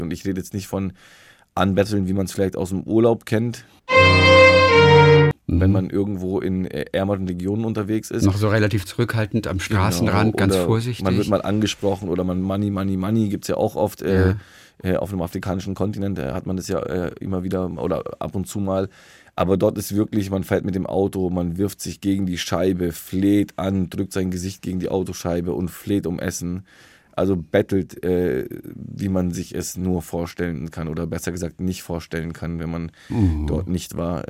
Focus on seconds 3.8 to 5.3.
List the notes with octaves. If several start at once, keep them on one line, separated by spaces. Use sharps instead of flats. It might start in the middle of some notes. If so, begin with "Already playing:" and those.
F#2 D#3 C5
F#2 D3 A#4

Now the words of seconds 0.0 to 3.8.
Und ich rede jetzt nicht von Anbetteln, wie man es vielleicht aus dem Urlaub kennt,